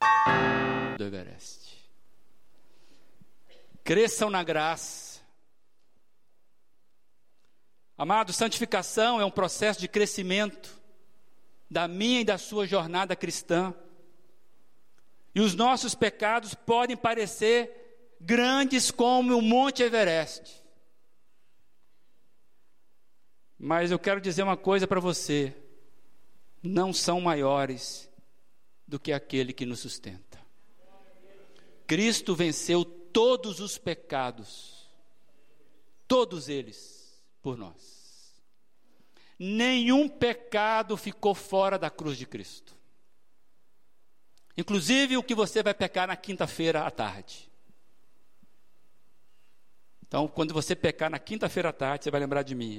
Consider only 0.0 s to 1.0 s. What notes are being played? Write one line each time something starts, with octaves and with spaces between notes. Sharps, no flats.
A5 C#6 D6 G6 A#6
A1 C3 G#6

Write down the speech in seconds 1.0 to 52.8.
do Everest. Cresçam na graça. Amado, santificação é um processo de crescimento da minha e da sua jornada cristã. E os nossos pecados podem parecer grandes como o Monte Everest. Mas eu quero dizer uma coisa para você: não são maiores do que aquele que nos sustenta. Cristo venceu todos os pecados, todos eles, por nós. Nenhum pecado ficou fora da cruz de Cristo. Inclusive o que você vai pecar na quinta-feira à tarde. Então, quando você pecar na quinta-feira à tarde, você vai lembrar de mim.